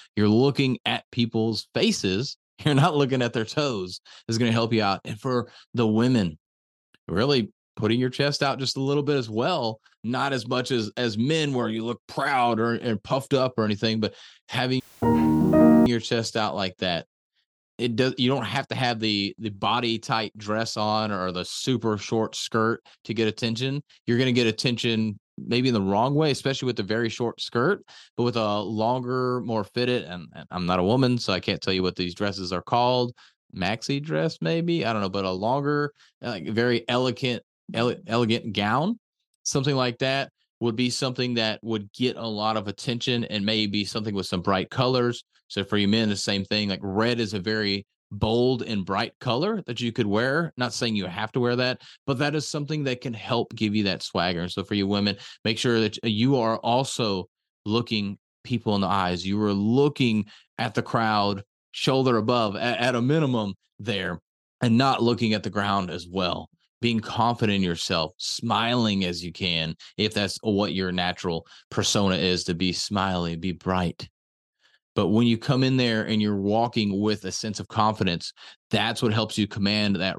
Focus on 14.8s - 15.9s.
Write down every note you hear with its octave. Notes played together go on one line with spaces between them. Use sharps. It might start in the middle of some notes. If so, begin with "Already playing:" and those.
D#2 A#4 A#5
D#3
F#3
D#4 D#5
A#3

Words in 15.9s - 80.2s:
your chest out like that it does you don't have to have the the body tight dress on or the super short skirt to get attention. You're going to get attention maybe in the wrong way especially with the very short skirt but with a longer more fitted and, and i'm not a woman so i can't tell you what these dresses are called maxi dress maybe i don't know but a longer like very elegant ele- elegant gown, something like that would be something that would get a lot of attention and maybe something with some bright colors. So for you men, the same thing. Like red is a very bold and bright color that you could wear. Not saying you have to wear that, but that is something that can help give you that swagger. So for you women, make sure that you are also looking people in the eyes. You are looking at the crowd shoulder above at, at a minimum there and not looking at the ground as well being confident in yourself, smiling as you can, if that's what your natural persona is to be smiley, be bright. But when you come in there and you're walking with a sense of confidence, that's what helps you command that